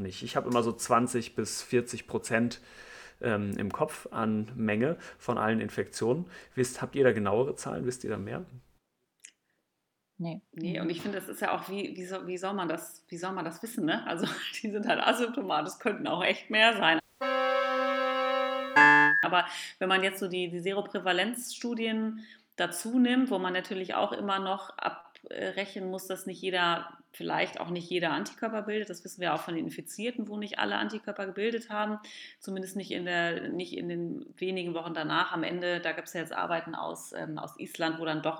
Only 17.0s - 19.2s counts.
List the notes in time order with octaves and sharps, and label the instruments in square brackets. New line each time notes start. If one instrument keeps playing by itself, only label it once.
[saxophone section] C4 C#5
[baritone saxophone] D3 [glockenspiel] G#6 A6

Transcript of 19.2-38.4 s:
Aber wenn man jetzt so die, die Seroprävalenzstudien dazu nimmt, wo man natürlich auch immer noch abrechnen muss, dass nicht jeder, vielleicht auch nicht jeder Antikörper bildet. Das wissen wir auch von den Infizierten, wo nicht alle Antikörper gebildet haben. Zumindest nicht in, der, nicht in den wenigen Wochen danach. Am Ende, da gibt es ja jetzt Arbeiten aus, ähm, aus Island, wo dann doch